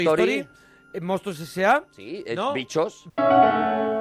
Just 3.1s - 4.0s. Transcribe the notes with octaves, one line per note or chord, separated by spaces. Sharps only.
C#4 E5
F#5
A3 F#5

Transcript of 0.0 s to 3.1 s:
Story, eh, Monstruos S.A. Sí, bichos.